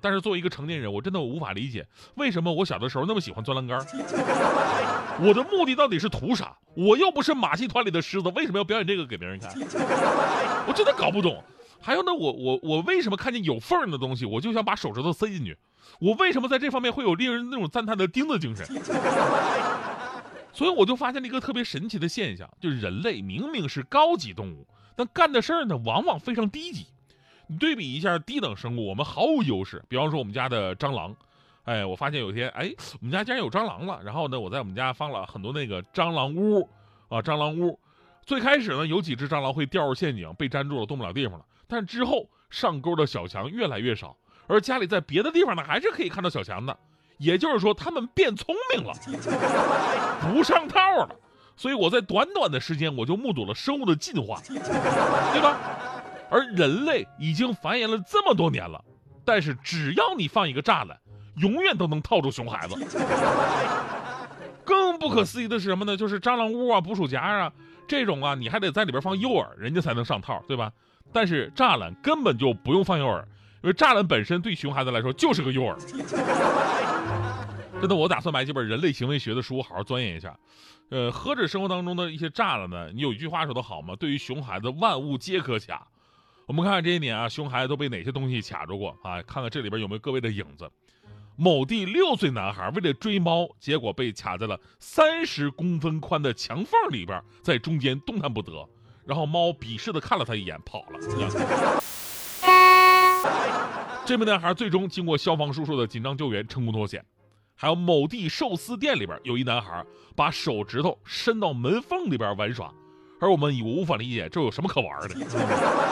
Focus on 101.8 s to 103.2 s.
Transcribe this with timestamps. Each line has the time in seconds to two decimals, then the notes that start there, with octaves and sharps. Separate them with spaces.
102.44 F#4